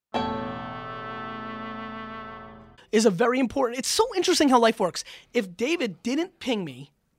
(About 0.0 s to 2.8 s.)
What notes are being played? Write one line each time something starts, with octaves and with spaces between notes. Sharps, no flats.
E1 A1 E2 A3 B3 A4 C#5 G5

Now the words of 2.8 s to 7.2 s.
is a very important. It's so interesting how life works. If David didn't ping me